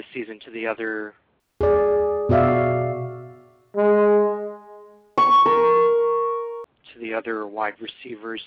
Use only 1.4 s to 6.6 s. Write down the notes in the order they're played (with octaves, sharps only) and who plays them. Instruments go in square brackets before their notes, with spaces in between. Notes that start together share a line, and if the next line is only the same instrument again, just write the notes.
[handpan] G#4 D5
B2 F#4 D5 E5 F5
[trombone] G#3
[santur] C#6
A#4